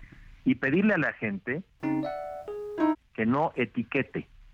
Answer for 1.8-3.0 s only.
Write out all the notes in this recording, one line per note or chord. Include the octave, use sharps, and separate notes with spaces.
C#3 C4 D#4
D5 E5 F#5
G#4
D#4 E4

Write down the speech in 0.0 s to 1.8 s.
Y pedirle a la gente